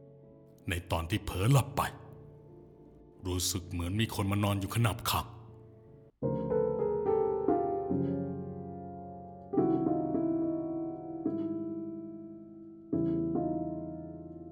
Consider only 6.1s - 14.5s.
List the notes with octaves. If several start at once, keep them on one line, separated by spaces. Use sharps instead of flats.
D2 C#3 F3 A#4 C5
A4 B4
G#4 A#4
G4 A4
F4 G4
F#2 C#3 F3
G4
C2 C3 D#3 G3 E4 F#4
E4
D#4 F4
E4
D#4
G#2 D#3 G3 E4
E2 C#3 E3 G3 E4
D#4 F4